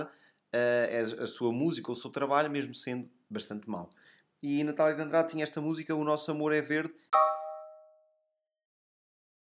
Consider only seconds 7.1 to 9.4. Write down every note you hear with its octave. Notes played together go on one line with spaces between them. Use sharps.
D#5 G5 C#6 D#6 E6